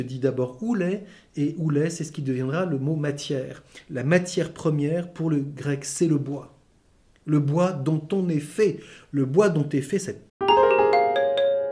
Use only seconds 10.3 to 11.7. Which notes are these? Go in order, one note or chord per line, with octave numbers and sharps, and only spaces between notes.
G4
G#4 A#5
C5
A#4
G4
G#4
F5
C#5
C#5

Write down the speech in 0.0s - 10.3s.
dit d'abord oulet, et oulet c'est ce qui deviendra le mot matière. La matière première pour le grec c'est le bois le bois dont on est fait, le bois dont est fait cette